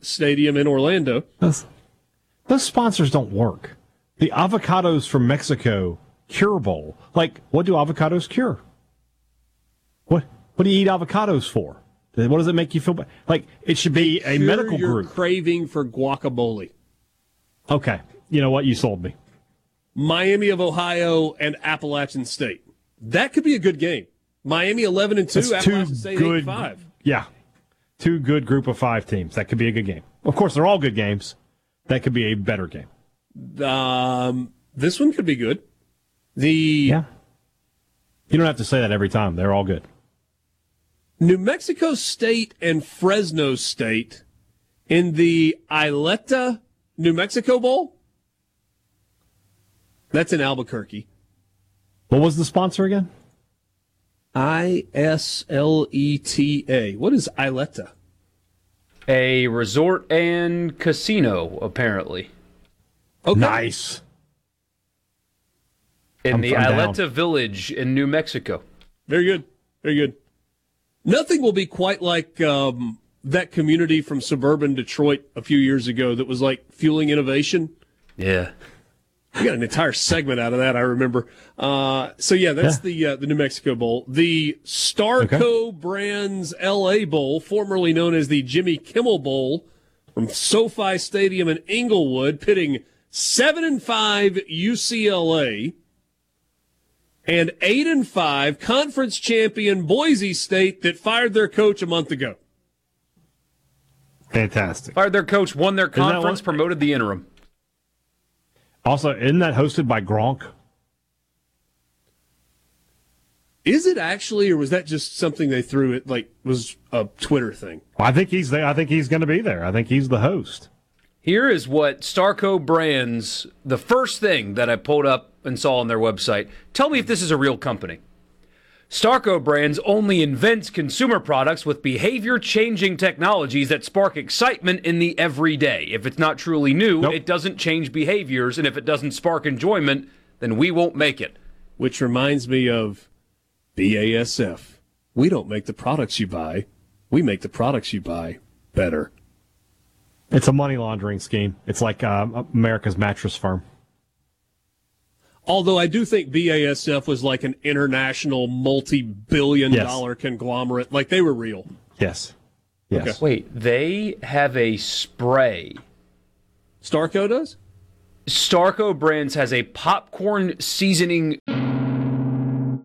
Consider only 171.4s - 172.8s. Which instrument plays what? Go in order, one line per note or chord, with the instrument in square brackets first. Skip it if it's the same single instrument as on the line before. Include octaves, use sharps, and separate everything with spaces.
[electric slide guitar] C3 A#3 C#4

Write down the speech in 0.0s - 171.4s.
Stadium in Orlando. Those, those sponsors don't work. The avocados from Mexico Cure Bowl. Like, what do avocados cure? What What do you eat avocados for? What does it make you feel? Like it should be a medical your group. craving for guacamole. Okay, you know what? You sold me. Miami of Ohio and Appalachian State. That could be a good game. Miami eleven and two, That's two Appalachian State good. and five. Yeah, two good group of five teams. That could be a good game. Of course, they're all good games. That could be a better game. Um, this one could be good. The Yeah. You don't have to say that every time. They're all good. New Mexico State and Fresno State in the Ileta, New Mexico Bowl. That's in Albuquerque. What was the sponsor again? I S L E T A. What is Ileta? A resort and casino, apparently. Okay. Nice. In I'm- the I'm down. Village in New Mexico. Very good. Very good. Nothing will be quite like um, that community from suburban Detroit a few years ago that was like fueling innovation. Yeah. We got an entire segment out of that. I remember. Uh, so yeah, that's Yeah. the uh, the New Mexico Bowl, the Starco Brands L.A. Bowl, formerly known as the Jimmy Kimmel Bowl, from SoFi Stadium in Inglewood, pitting seven and five UCLA and eight and five conference champion Boise State that fired their coach a month ago. Fantastic. Fired their coach, won their conference, one- promoted the interim. Also, isn't that hosted by Gronk? Is it actually, or was that just something they threw? It like was a Twitter thing. I think he's there. I think he's going to be there. I think he's the host. Here is what Starco Brands, the first thing that I pulled up and saw on their website. Tell me if this is a real company. Starco Brands only invents consumer products with behavior changing technologies that spark excitement in the everyday. If it's not truly new, Nope. it doesn't change behaviors, and if it doesn't spark enjoyment, then we won't make it. Which reminds me of BASF. We don't make the products you buy, we make the products you buy better. It's a money laundering scheme. It's like uh, America's mattress firm. Although I do think BASF was like an international multi billion Yes. dollar conglomerate. Like they were real. Yes. Yes. Wait, they have a spray. Starco does? Starco Brands has a popcorn seasoning